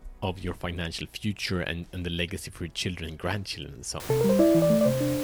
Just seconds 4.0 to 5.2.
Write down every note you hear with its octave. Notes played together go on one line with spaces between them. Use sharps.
C3 A4
G3 A#4
C5
E4 D5
E3
D5
A3
D5
C3 C5
D4